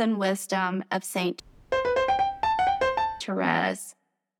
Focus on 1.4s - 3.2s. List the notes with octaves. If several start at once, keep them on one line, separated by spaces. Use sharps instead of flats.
C5
B4
C5
G5
G5
A5
F#5
G5
C5
A5